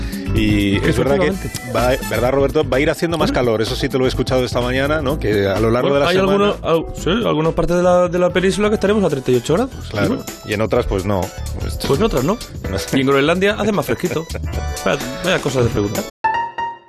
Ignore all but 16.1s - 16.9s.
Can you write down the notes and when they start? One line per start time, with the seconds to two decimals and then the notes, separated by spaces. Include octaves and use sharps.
16.24 A5
16.34 A#5
16.58 A#5